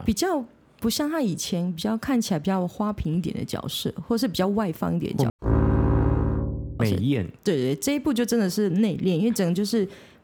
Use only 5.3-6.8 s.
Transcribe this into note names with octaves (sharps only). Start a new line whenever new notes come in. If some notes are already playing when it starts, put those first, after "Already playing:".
A1 D2